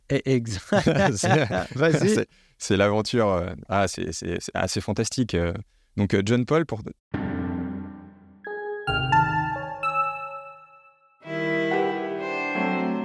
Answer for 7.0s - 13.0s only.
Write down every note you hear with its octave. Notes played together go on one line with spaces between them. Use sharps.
F2 G3 C4 D4
G#4 G#6
G#1 D2 C3 G5 F6
D#3 A5
C#5 G#5
E6
D#3 G3 E4
G4 B4 F#5
D4 C5
F#3 A3 C4